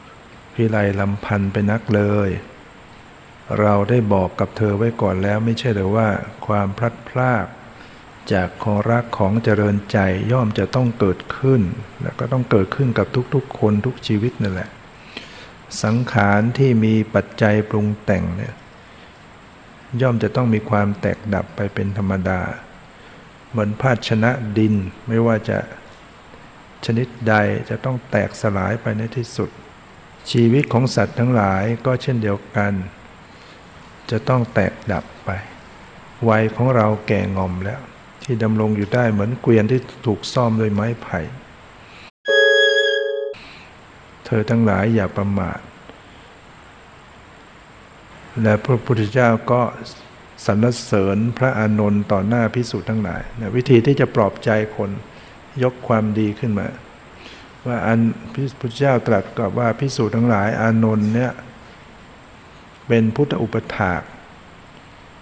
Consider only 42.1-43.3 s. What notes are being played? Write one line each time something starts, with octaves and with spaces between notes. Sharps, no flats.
G#4 A4 C#5 G#6